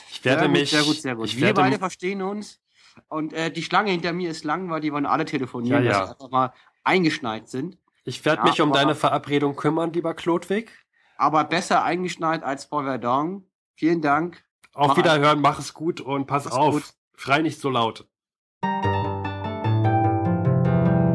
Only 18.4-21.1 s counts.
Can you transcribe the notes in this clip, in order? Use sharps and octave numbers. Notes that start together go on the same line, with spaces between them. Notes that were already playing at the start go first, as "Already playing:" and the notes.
G3 A#5
G2 A#5
A5
G2
D4 A5
A3 A5
A2 A5
G2 G5
G2
F3
C3
E2
G3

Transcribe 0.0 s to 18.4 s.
Ich werde sehr mich. Gut, sehr gut, sehr gut. Ich Wir beide verstehen uns. Und äh, die Schlange hinter mir ist lang, weil die wollen alle telefonieren, ja, ja. dass sie einfach mal eingeschneit sind. Ich werde ja, mich um deine Verabredung kümmern, lieber Klodwig. Aber besser eingeschneit als vor Verdun. Vielen Dank. Auf mach Wiederhören, mach es gut und pass auf. Gut. Schrei nicht so laut.